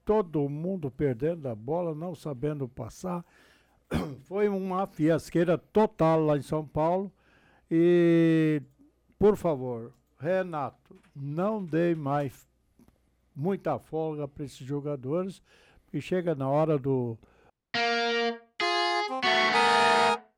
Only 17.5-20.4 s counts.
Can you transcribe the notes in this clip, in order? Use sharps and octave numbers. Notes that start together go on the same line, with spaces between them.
A#3
F4 G#4
C4
A3 B3 F#4 C#6
A#4 G#5 D#6